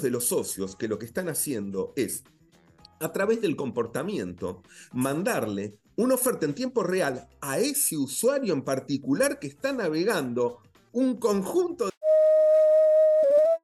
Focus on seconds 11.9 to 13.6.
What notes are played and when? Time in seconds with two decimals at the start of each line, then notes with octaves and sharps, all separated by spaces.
12.04 D#5
13.24 C#5
13.31 D5
13.39 D#5
13.46 E5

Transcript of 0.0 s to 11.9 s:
de los socios que lo que están haciendo es a través del comportamiento, mandarle una oferta en tiempo real a ese usuario en particular que está navegando un conjunto